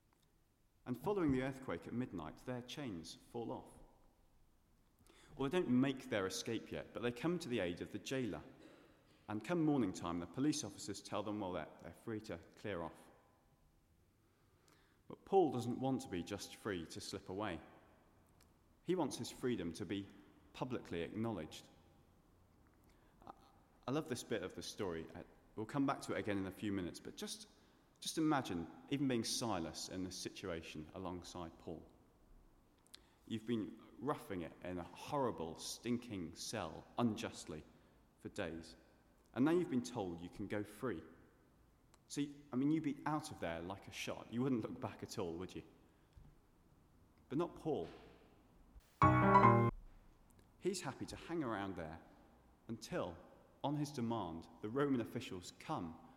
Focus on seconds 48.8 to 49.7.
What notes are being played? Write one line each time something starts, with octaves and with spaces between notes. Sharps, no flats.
B1 C#6
G3
B5
A#2 C6